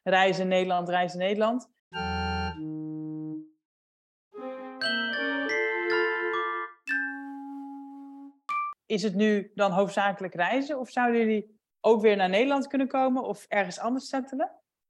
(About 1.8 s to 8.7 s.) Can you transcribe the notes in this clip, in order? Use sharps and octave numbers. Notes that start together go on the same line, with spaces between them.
E2 F#3 A4 G5 F6
D#3
C4 G#4
A#3 E5 G6 F#7 G7
C#4 A#4 D5 A6
F4 A4 B6 C7
B5 F6 A6
D6
C#4 G6 A6 E7
D6 D7